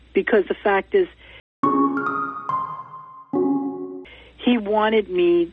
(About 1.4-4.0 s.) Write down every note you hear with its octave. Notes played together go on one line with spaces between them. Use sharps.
C#4 F4 G#4 C#6
F6
D#6
C6
C#4 F#4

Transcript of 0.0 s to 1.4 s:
because the fact is,